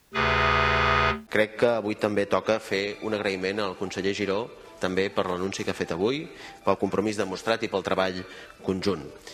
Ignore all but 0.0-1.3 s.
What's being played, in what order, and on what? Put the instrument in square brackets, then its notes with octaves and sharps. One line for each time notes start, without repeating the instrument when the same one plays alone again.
[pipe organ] D2 C3 G#4 B4